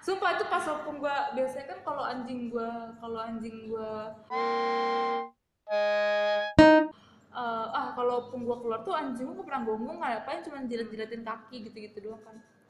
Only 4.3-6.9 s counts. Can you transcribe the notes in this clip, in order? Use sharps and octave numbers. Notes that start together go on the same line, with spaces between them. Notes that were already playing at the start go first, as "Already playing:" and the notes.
A#3 G5 C6
D#5 G#5
D#4